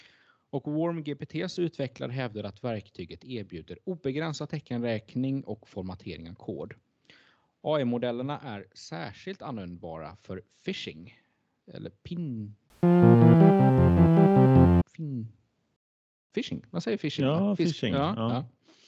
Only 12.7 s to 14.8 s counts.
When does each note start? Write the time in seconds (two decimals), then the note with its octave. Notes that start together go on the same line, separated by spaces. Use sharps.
12.83 F3
13.02 A#2
13.21 E3
13.40 G3
13.59 C3
13.78 F2
13.97 E3
14.17 G3
14.36 C3
14.55 F2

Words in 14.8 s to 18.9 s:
Fin, phishing? Vad säger phishing? Ja, phishing. Ja, ja.